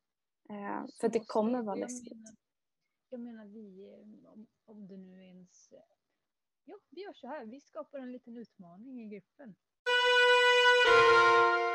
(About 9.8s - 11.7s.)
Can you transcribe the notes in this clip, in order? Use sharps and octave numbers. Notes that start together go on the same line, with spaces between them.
B4
F4 A#4